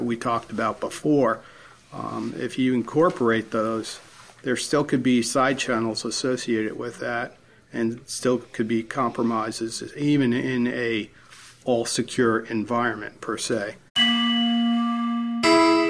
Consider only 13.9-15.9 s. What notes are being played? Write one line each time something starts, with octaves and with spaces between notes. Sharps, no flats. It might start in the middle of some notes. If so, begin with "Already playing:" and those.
A#3 B6 F#7
E4 G#4